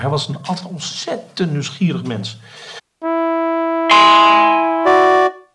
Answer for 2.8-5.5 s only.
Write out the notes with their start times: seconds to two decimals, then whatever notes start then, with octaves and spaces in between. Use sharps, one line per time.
3.04 E4
3.91 G#5 C6
4.86 F#4 D5